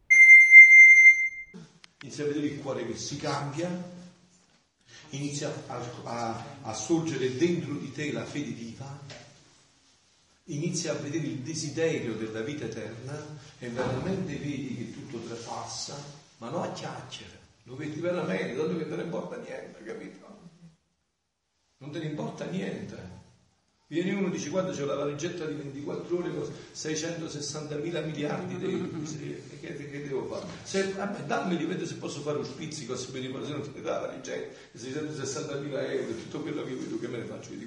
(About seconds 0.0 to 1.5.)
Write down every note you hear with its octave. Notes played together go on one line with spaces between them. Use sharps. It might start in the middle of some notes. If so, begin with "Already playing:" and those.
C7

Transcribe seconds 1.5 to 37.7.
Inizia a vedere il cuore che si cambia, inizia a, a- a sorgere dentro di te la fede viva, inizia a vedere il desiderio della vita eterna e veramente vedi che tutto trapassa, ma non a chiacchiere, lo vedi veramente, tanto che te ne importa niente, capito? Non te ne importa niente. Viene uno e dice guarda c'è la valigetta di 24 ore con 660 mila miliardi di euro, che, che devo fare? Se, vabbè, dammeli, vedo se posso fare un spizzico, se mi ricordo, se non ti dà la valigetta, 660 mila euro, tutto quello che vedo che me ne faccio di